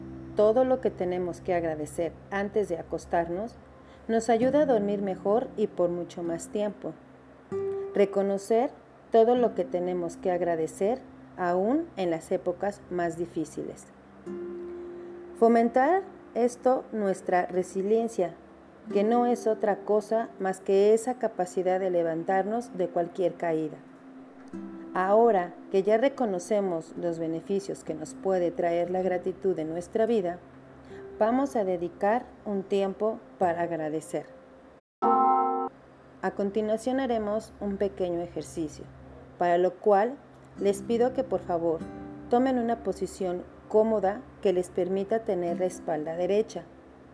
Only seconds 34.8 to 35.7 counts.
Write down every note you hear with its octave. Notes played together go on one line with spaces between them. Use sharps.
A#3 C4 F#4 A4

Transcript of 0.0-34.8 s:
todo lo que tenemos que agradecer antes de acostarnos nos ayuda a dormir mejor y por mucho más tiempo. Reconocer todo lo que tenemos que agradecer aún en las épocas más difíciles. Fomentar esto nuestra resiliencia, que no es otra cosa más que esa capacidad de levantarnos de cualquier caída. Ahora que ya reconocemos los beneficios que nos puede traer la gratitud en nuestra vida, Vamos a dedicar un tiempo para agradecer.